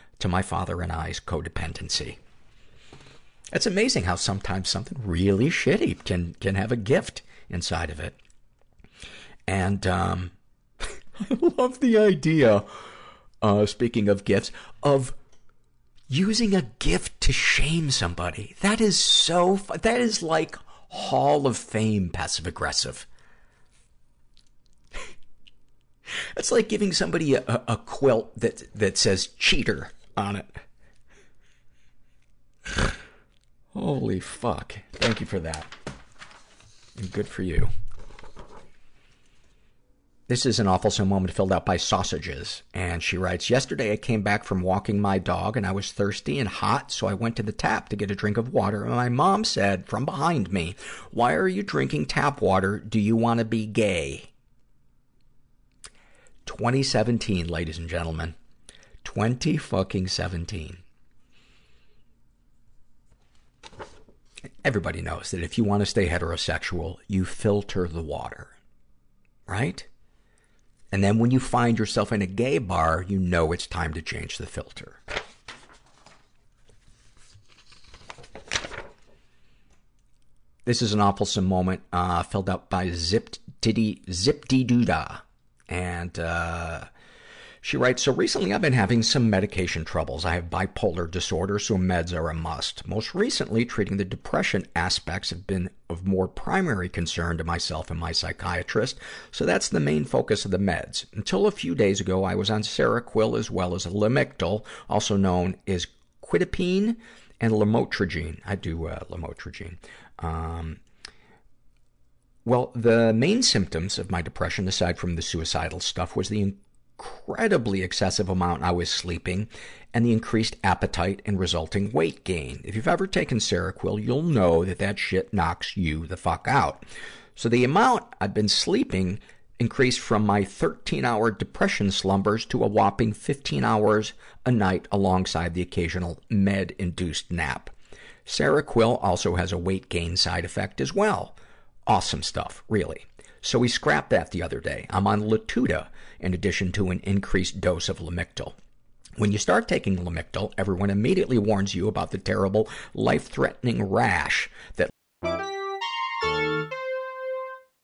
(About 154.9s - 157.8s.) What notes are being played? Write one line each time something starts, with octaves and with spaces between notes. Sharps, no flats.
F2 F3 E4 D6
G4 B6
A#5 C6 C#6
D#2 A4 C#6 F6 A6
C5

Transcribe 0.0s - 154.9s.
to my father and I's codependency. It's amazing how sometimes something really shitty can, can have a gift inside of it. And, um, I love the idea, uh, speaking of gifts, of using a gift to shame somebody. That is so, fu- that is like Hall of Fame passive aggressive. It's like giving somebody a, a quilt that, that says cheater on it. Holy fuck. Thank you for that. And good for you. This is an awful moment filled out by Sausages. And she writes, Yesterday I came back from walking my dog and I was thirsty and hot, so I went to the tap to get a drink of water. And my mom said from behind me, Why are you drinking tap water? Do you want to be gay? 2017, ladies and gentlemen. 20 fucking 17. Everybody knows that if you want to stay heterosexual, you filter the water. Right? And then when you find yourself in a gay bar, you know it's time to change the filter. This is an awful moment, uh, filled out by Zipped Diddy, Zip Dee. And, uh, she writes, so recently I've been having some medication troubles. I have bipolar disorder, so meds are a must. Most recently, treating the depression aspects have been of more primary concern to myself and my psychiatrist, so that's the main focus of the meds. Until a few days ago, I was on Seroquel as well as Lamictal, also known as quetiapine and lamotrigine. I do, uh, lamotrigine. Um, well, the main symptoms of my depression, aside from the suicidal stuff, was the incredibly excessive amount I was sleeping and the increased appetite and resulting weight gain. If you've ever taken Seroquel, you'll know that that shit knocks you the fuck out. So the amount I've been sleeping increased from my 13 hour depression slumbers to a whopping 15 hours a night alongside the occasional med induced nap. Seroquel also has a weight gain side effect as well. Awesome stuff, really. So we scrapped that the other day. I'm on Latuda in addition to an increased dose of Lamictal. When you start taking Lamictal, everyone immediately warns you about the terrible, life-threatening rash that